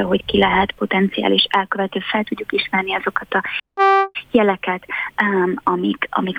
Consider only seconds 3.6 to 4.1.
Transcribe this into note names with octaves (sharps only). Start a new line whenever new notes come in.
G4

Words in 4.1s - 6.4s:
jeleket, um, amik, amik